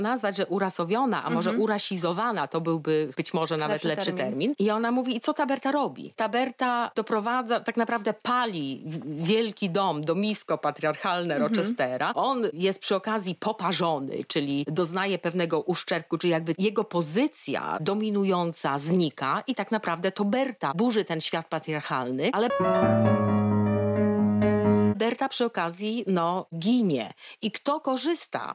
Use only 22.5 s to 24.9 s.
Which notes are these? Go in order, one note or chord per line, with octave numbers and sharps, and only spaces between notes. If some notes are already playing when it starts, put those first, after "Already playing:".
Already playing: C#5
F#3 E5
D5
A2
G#2 C#5
G#2
G#2
D5
G#3
G#3
G#2
G#3
G#2